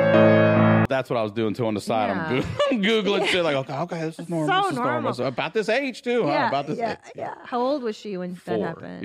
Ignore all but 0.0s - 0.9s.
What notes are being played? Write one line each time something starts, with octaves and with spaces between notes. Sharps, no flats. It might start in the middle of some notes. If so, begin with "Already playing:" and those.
Already playing: A1 C5 C#5
A2 D#5
A1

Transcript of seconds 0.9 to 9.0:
That's what I was doing too on the side. I'm, Yeah. Goog- I'm googling shit like, okay, okay, this is normal. So this is normal. So about this age too. Huh? yeah, About this yeah, age. yeah. How old was she when Four, that happened?